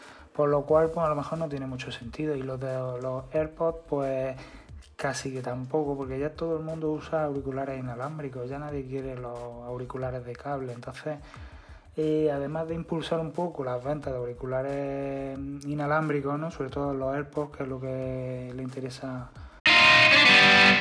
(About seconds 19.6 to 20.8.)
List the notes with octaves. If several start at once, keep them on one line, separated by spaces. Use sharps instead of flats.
D#4 F4
C#4 D4
G3 B3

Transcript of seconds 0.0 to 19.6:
por lo cual pues a lo mejor no tiene mucho sentido y los de los AirPods pues casi que tampoco, porque ya todo el mundo usa auriculares inalámbricos, ya nadie quiere los auriculares de cable, entonces eh, además de impulsar un poco las ventas de auriculares inalámbricos, ¿no? sobre todo los AirPods, que es lo que le interesa